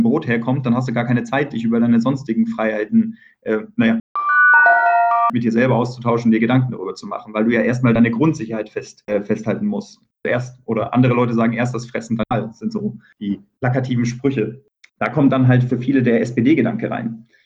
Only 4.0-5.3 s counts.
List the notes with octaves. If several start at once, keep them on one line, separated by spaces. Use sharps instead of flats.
D6
F#6
A#5
F5
A#5
D6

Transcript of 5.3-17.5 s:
mit dir selber auszutauschen, dir Gedanken darüber zu machen, weil du ja erstmal deine Grundsicherheit fest, äh, festhalten musst. Zuerst, oder andere Leute sagen erst das Fressen, dann halt. Das sind so die plakativen Sprüche. Da kommt dann halt für viele der SPD-Gedanke rein.